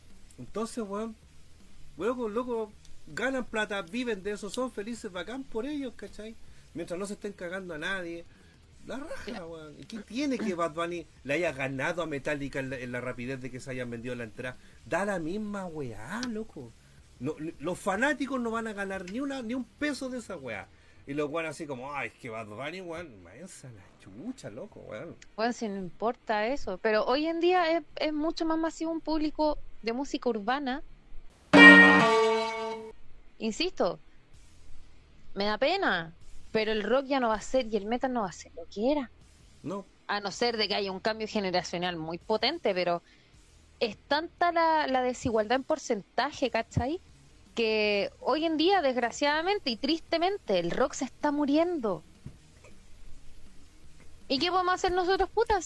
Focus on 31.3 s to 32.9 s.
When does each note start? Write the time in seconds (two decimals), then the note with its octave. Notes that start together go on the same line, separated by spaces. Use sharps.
31.53 F#2 A#4
32.00 A3